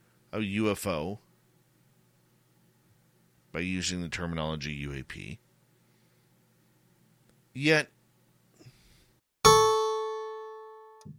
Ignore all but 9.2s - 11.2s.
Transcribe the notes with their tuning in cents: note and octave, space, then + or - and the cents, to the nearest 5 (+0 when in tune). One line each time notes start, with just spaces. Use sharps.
A4 -10 C#6 +0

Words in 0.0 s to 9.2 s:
a UFO by using the terminology UAP? Yet